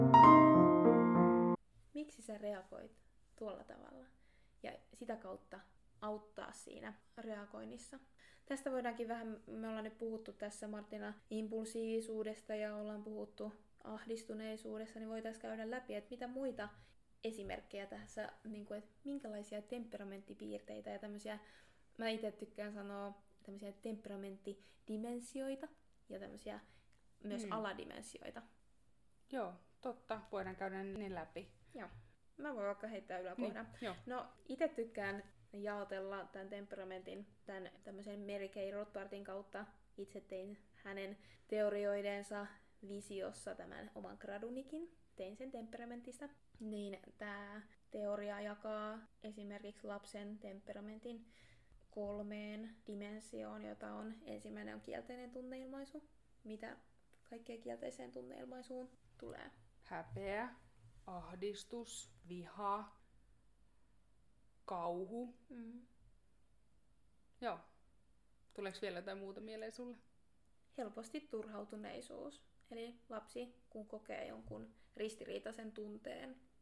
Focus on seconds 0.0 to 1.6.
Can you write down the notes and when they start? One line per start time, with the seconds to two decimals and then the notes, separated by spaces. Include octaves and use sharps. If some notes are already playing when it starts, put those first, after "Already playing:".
Already playing: C3 A#3
0.14 A#5
0.23 D#4 C6
0.55 F3
0.85 A#3
1.15 F3